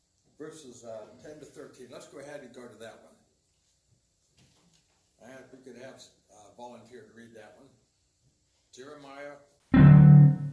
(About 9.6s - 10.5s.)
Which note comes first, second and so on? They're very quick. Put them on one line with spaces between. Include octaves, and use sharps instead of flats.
C4 F#3 D3